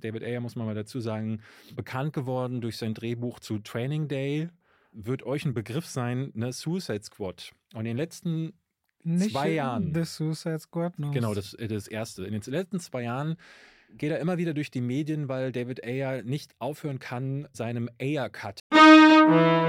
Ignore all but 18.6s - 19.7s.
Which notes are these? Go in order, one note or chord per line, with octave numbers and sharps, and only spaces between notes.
D#4
E3